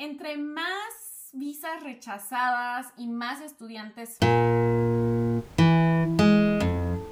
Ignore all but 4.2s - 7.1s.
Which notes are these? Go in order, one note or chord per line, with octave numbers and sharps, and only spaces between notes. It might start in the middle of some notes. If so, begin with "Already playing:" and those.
A#2
E3
G#3
F2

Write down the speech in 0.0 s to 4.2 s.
entre más visas rechazadas y más estudiantes